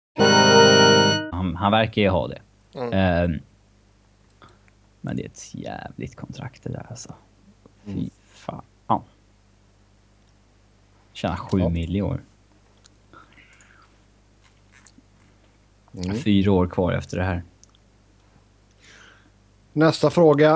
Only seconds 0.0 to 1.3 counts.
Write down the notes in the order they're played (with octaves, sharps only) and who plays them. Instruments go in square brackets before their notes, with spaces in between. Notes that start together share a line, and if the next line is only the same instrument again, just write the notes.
[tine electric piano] G#2 D#3 G3 [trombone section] C3 A#4 [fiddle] D#4 F#6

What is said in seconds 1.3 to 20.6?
Han, han verkar ju ha det. Mm. Ehm, men det är ett jävligt kontrakt det där alltså. Fy fan. Tjänar sju Ja. mil i år. Mm. Fyra år kvar efter det här. Nästa fråga.